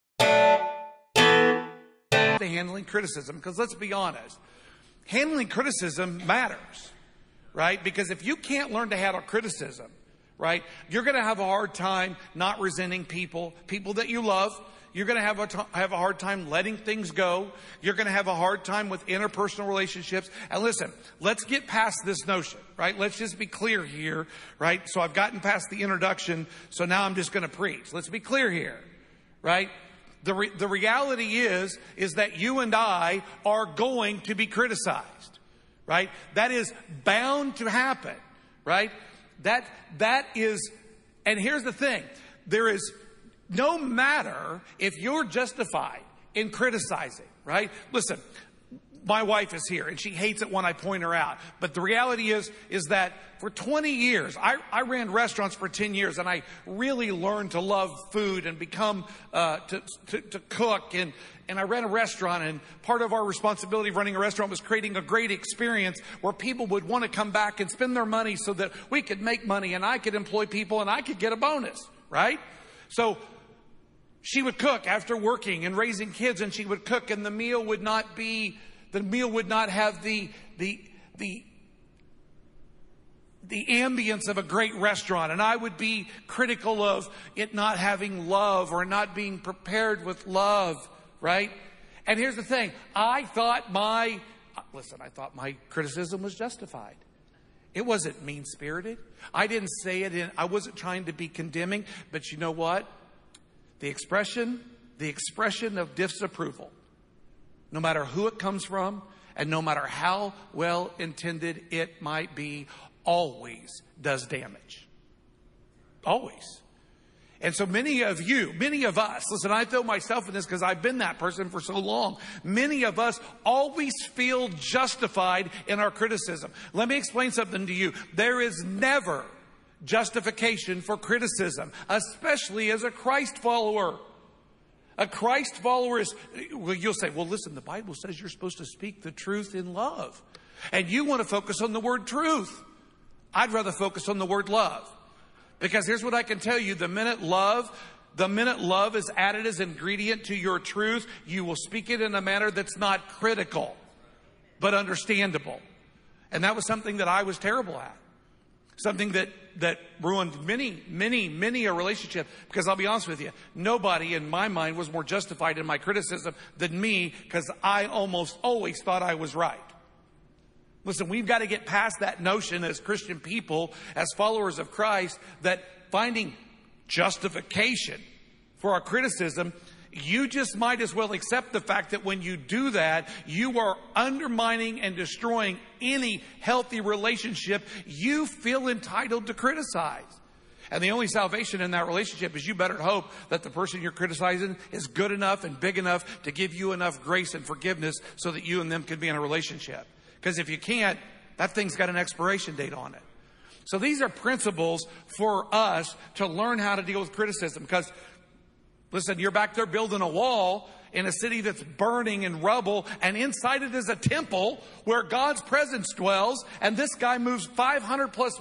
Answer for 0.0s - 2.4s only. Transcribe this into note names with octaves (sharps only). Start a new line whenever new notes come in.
F#3 A3 D4
E3 B3 F#4 A4
D3 A3 C4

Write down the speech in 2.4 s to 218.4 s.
to handling criticism. Because let's be honest, handling criticism matters, right? Because if you can't learn to handle criticism, right, you're going to have a hard time not resenting people, people that you love, you're going to have a, t- have a hard time letting things go. You're going to have a hard time with interpersonal relationships. And listen, let's get past this notion, right? Let's just be clear here, right? So I've gotten past the introduction. So now I'm just going to preach. Let's be clear here, right? The, re- the reality is, is that you and I are going to be criticized, right? That is bound to happen, right? That, that is, and here's the thing. There is, no matter if you're justified in criticizing, right? Listen, my wife is here and she hates it when I point her out. But the reality is, is that for 20 years, I, I ran restaurants for 10 years and I really learned to love food and become, uh, to, to, to cook and, and I ran a restaurant and part of our responsibility of running a restaurant was creating a great experience where people would want to come back and spend their money so that we could make money and I could employ people and I could get a bonus, right? So she would cook after working and raising kids and she would cook and the meal would not be, the meal would not have the, the, the, the ambience of a great restaurant and I would be critical of it not having love or not being prepared with love, right? And here's the thing. I thought my, listen, I thought my criticism was justified. It wasn't mean spirited. I didn't say it in, I wasn't trying to be condemning, but you know what? The expression, the expression of disapproval, no matter who it comes from and no matter how well intended it might be, always does damage. Always. And so many of you, many of us, listen, I throw myself in this because I've been that person for so long. Many of us always feel justified in our criticism. Let me explain something to you. There is never justification for criticism, especially as a Christ follower. A Christ follower is, well, you'll say, well, listen, the Bible says you're supposed to speak the truth in love. And you want to focus on the word truth. I'd rather focus on the word love. Because here's what I can tell you. The minute love, the minute love is added as ingredient to your truth, you will speak it in a manner that's not critical, but understandable. And that was something that I was terrible at. Something that, that ruined many, many, many a relationship. Because I'll be honest with you, nobody in my mind was more justified in my criticism than me because I almost always thought I was right. Listen, we've got to get past that notion as Christian people, as followers of Christ, that finding justification for our criticism, you just might as well accept the fact that when you do that, you are undermining and destroying any healthy relationship you feel entitled to criticize. And the only salvation in that relationship is you better hope that the person you're criticizing is good enough and big enough to give you enough grace and forgiveness so that you and them can be in a relationship. Because if you can't, that thing's got an expiration date on it. So these are principles for us to learn how to deal with criticism because Listen, you're back there building a wall in a city that's burning in rubble, and inside it is a temple where God's presence dwells, and this guy moves 500 plus